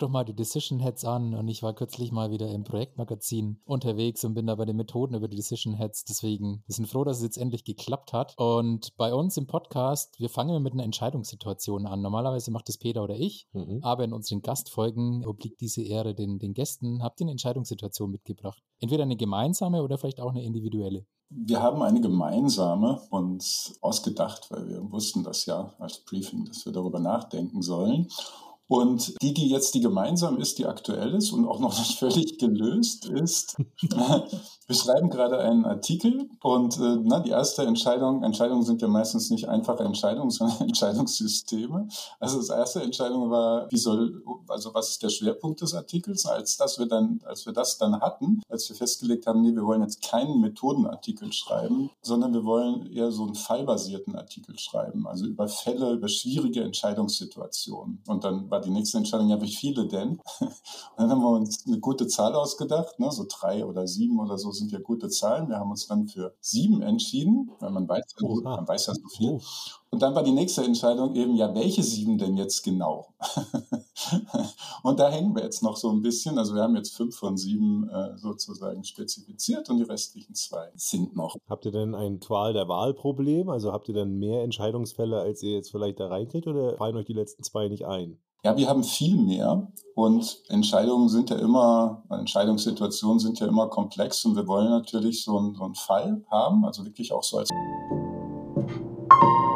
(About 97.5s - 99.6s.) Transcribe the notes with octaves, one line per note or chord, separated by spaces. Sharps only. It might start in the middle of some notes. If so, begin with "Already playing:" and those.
Already playing: F1 F2 D3 F3 A5
F1 F2 D3 F3
C2 A#2 F3
C6
C2 A#2 F3 A#5